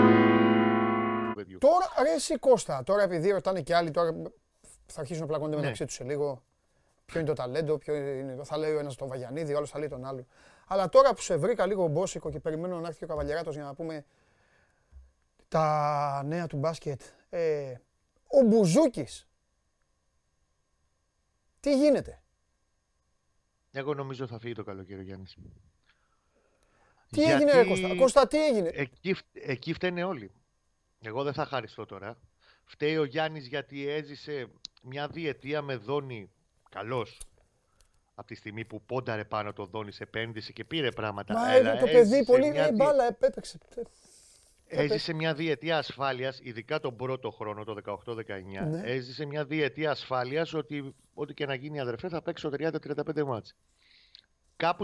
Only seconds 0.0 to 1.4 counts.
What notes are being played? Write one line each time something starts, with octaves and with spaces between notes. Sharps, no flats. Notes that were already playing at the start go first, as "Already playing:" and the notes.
Already playing: A2 G#3 B3 F4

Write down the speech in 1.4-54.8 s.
παιδιού. Τώρα, αρέσει Κώστα, τώρα επειδή ρωτάνε και άλλοι, τώρα θα αρχίσουν να πλακώνται ναι. μεταξύ τους σε λίγο. Ποιο είναι το ταλέντο, ποιο είναι. Θα λέει ο ένας τον Βαγιανίδη, ο άλλος θα λέει τον άλλο. Αλλά τώρα που σε βρήκα λίγο μπόσικο και περιμένω να έρθει ο Καβαλιαράτο για να πούμε τα νέα του μπάσκετ. Ε, ο Μπουζούκης. Τι γίνεται; Εγώ νομίζω θα φύγει το καλοκαίρι ο Γιάννης. Τι Γιατί... έγινε ρε Κώστα. Κώστα τι έγινε; Εκεί, εκεί φταίνε όλοι. Εγώ δεν θα χάριστώ τώρα. Φταίει ο Γιάννης γιατί έζησε μια διετία με δόνη καλός. Από τη στιγμή που πόνταρε πάνω το δόνης σε επένδυση και πήρε πράγματα. Μα Έλα, το παιδί πολύ μια... μπάλα έπαιξε. Έζησε μια διετία ασφάλειας, ειδικά τον πρώτο χρόνο, το 18-19. Ναι. Έζησε μια διετία ασφάλειας ότι ό,τι και να γίνει αδερφέ θα παίξω 30-35 μάτς. Κάπου